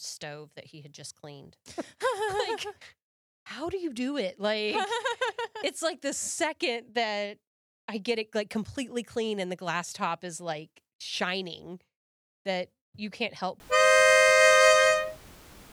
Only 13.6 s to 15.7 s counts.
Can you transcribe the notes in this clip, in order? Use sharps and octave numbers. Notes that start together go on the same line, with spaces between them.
C5 D#5